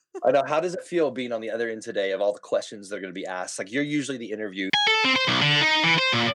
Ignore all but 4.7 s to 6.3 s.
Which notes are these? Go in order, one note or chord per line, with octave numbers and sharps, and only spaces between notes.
G#5
A4
C4
C5
B1
D3
D#4
E3
C5
A#2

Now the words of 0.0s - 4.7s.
I know. How does it feel being on the other end today of all the questions that are going to be asked? Like you're usually the